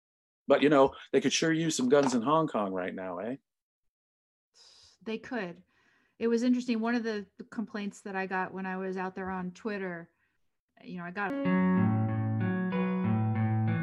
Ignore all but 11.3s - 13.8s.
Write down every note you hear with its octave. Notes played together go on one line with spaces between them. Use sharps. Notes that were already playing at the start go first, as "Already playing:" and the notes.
Already playing: C#4
F#3
A2
A2
F#3
F#3 B4
A2
A2
E3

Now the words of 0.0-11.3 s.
But you know, they could sure use some guns in Hong Kong right now, eh? They could. It was interesting. One of the the complaints that I got when I was out there on Twitter, you know, I got